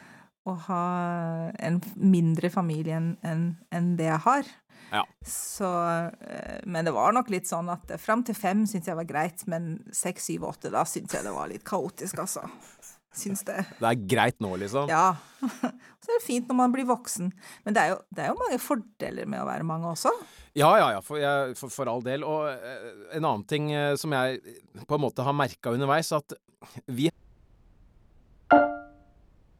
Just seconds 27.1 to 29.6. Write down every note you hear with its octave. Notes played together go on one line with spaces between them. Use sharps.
D4 F5 F6